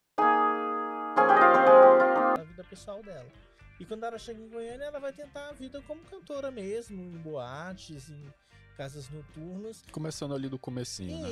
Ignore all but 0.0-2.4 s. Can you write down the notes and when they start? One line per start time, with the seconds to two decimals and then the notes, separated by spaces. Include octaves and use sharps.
0.18 A#3 D#4 G#4 G#5
1.16 F3 A#3 C#4 F4 G#4 G#5
1.29 G4 G5
1.36 F4 D#5 F5
1.54 C4 C5
1.66 G#3 G#4
1.82 G4
2.00 F4
2.16 A#3 D#4